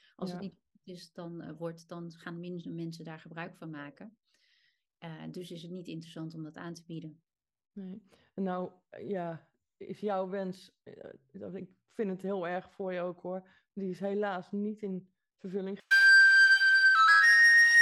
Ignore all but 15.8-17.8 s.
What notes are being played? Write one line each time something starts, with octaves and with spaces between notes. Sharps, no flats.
G6
E6
G#6
A#6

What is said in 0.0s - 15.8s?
Als het niet is, dan, uh, wordt, dan gaan minder mensen daar gebruik van maken. dus is het niet interessant om dat aan te bieden. Nee. Nou ja, is jouw wens, ik vind het heel erg voor je ook hoor, die is helaas niet in vervulling